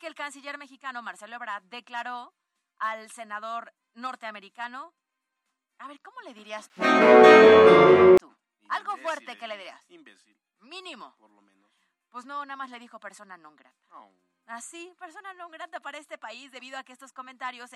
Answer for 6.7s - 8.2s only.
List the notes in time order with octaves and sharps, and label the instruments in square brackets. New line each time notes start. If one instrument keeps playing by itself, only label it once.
[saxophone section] F#3 A3 C4 D#4
[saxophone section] B2 [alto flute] A4
[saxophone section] F#3 A3 C4 D#4
F#2
D3 F3 A#3
[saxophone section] F#2 [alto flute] F#4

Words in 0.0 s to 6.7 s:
que el canciller mexicano Marcelo Ebrard declaró al senador norteamericno. A ver, ¿cómo le dirías